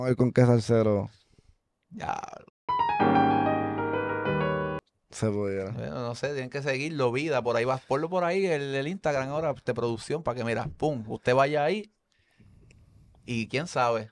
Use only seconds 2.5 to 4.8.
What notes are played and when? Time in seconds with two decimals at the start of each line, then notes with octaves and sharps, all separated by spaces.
2.69 B5
2.79 A#5
2.89 G#5
2.99 G#1 G#2 G3 A#3 C#4 G5
3.15 G5
3.30 G#5
3.46 D#5
3.78 A#4
3.93 B4
4.09 A#4
4.25 D#2 D#3 G3 B4
4.41 C#5